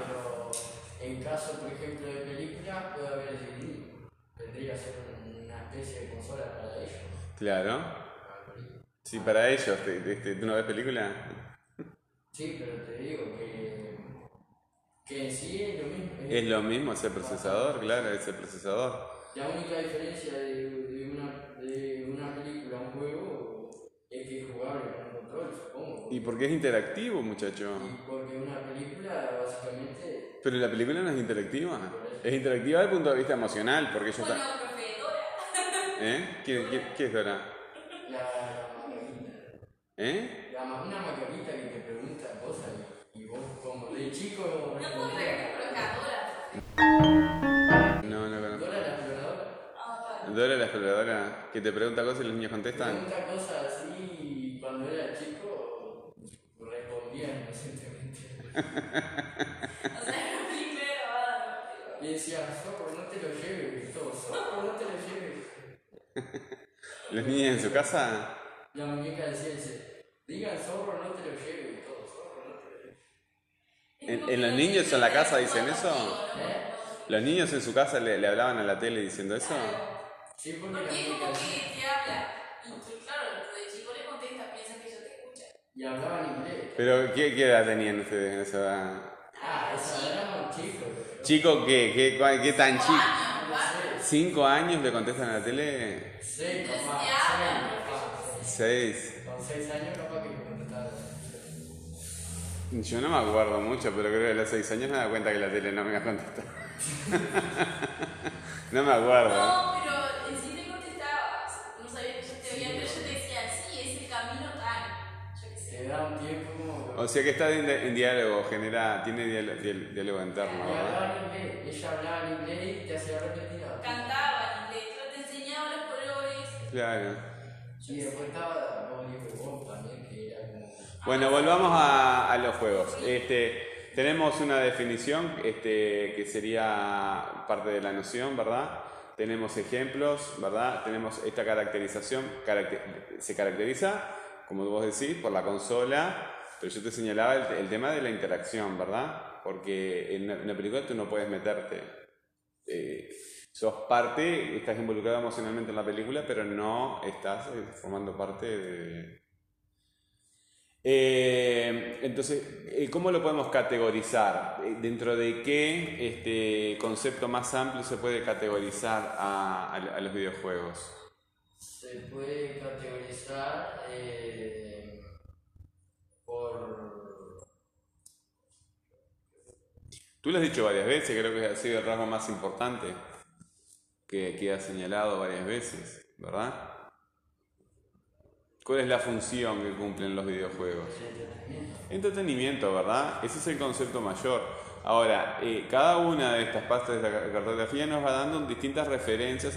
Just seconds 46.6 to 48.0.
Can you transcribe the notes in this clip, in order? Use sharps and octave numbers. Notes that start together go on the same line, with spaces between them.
D#4 A5 G#6 A#6
E2 G7
C#4 A6
C2 E3 D#4